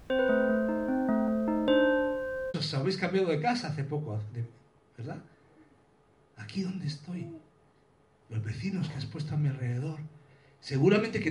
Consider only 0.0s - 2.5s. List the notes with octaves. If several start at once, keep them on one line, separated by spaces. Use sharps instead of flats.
C4 C5
B4
A3 C5
A3
D#4
C4
A3
A3
D#4
D4 C5